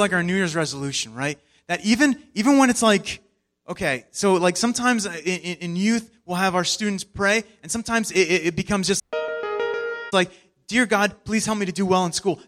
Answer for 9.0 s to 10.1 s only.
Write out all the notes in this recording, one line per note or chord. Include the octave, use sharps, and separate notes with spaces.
A#4 D#5
A#4
G#4
A#4
A#4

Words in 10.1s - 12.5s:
like, Dear God, please help me to do well in school.